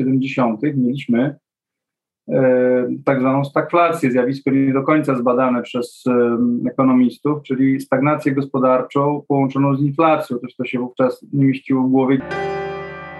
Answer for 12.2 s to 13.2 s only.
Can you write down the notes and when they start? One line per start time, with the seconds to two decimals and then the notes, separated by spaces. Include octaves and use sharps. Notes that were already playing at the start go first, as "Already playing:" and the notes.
Already playing: D#2 D3 F3
12.31 G4